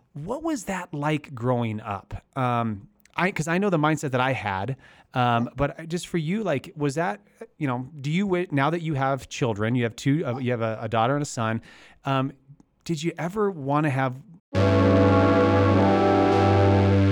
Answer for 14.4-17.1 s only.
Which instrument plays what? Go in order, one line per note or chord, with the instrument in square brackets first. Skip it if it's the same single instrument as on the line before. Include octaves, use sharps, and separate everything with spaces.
[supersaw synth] G2 [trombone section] E3 A3 C#4
[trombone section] E3 G3 B3 F#4 A4
[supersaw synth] G2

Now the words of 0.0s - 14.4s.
what was that like growing up um, I because I know the mindset that I had. Um, but just for you, like, was that you know? Do you now that you have children, you have two, uh, you have a, a, daughter and a son. Um, did you ever want to have